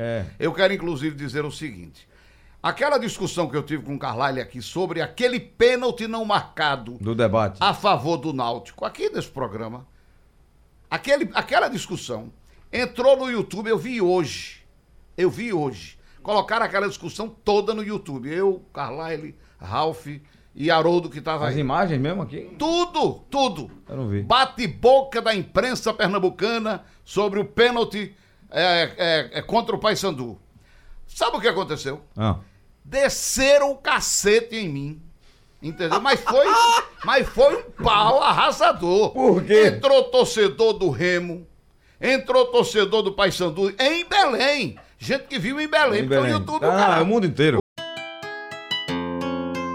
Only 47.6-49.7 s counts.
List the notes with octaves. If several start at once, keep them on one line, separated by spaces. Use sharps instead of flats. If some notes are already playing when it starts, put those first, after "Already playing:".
E4
G5
G#4
E5
B5
F2
C#4
C5